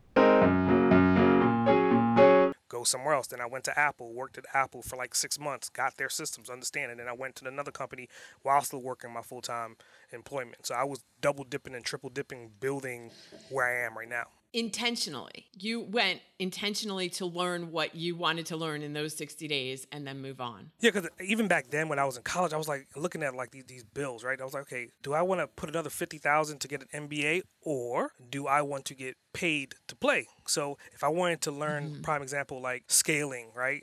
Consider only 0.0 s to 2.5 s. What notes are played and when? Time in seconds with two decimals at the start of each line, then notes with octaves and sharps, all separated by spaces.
0.16 G#3 C4 D#4 A#4
0.41 F#2
0.66 C#3 F#3 A#3
0.91 F#2
1.16 C#3 F#3 A#3
1.41 A#2
1.66 F#3 C#4 G#4 C#5
1.91 A#2
2.16 F#3 C#4 G#4 C#5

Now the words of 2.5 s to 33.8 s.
go somewhere else. Then I went to Apple, worked at Apple for like six months, got their systems, understand, and then I went to another company while still working my full time employment. So I was double dipping and triple dipping, building where I am right now intentionally. You went intentionally to learn what you wanted to learn in those 60 days and then move on. Yeah, because even back then when I was in college, I was like looking at like these, these bills, right? I was like, okay, do I want to put another 50,000 to get an MBA or do I want to get paid to play? So if I wanted to learn, mm-hmm. prime example, like scaling, right?